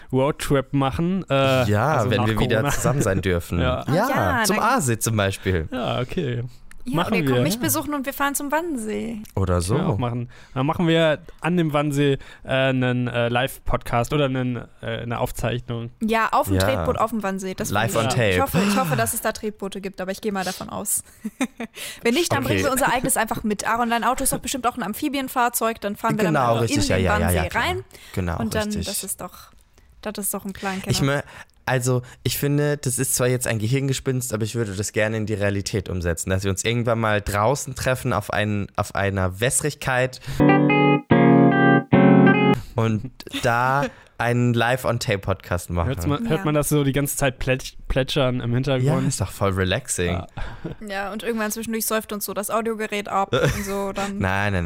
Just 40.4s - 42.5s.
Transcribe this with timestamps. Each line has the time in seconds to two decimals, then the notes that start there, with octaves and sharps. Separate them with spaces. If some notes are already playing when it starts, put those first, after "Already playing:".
Already playing: D3 F#3 B3
40.49 G4
40.70 G#4
41.11 C#3 F3 A#3 C#4
41.52 G4
41.93 C#3 F#3 A3 C4
42.27 G4
42.34 G#4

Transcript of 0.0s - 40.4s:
Roadtrip machen. Äh, ja, also wenn wir wieder Corona. zusammen sein dürfen. Ja. Ja, Ah, ja, zum Aasee zum Beispiel. Ja, okay. Ja, Machen und ihr wir. kommt mich besuchen und wir fahren zum Wannsee. Oder so. Auch machen. Dann machen wir an dem Wannsee äh, einen äh, Live-Podcast oder einen, äh, eine Aufzeichnung. Ja, auf dem Ja. Tretboot auf dem Wannsee. Das Live on ich. tape. Ich hoffe, ich hoffe, dass es da Tretboote gibt, aber ich gehe mal davon aus. Wenn nicht, dann Okay. bringen wir unser eigenes einfach mit. Aaron, dein Auto ist doch bestimmt auch ein Amphibienfahrzeug. Dann fahren wir Genau, dann richtig, in ja, den ja, ja, Wannsee ja, rein. Genau, und dann, richtig. das ist doch, das ist doch ein kleiner Ich mö- also, ich finde, das ist zwar jetzt ein Gehirngespinst, aber ich würde das gerne in die Realität umsetzen, dass wir uns irgendwann mal draußen treffen auf, einen, auf einer Wässrigkeit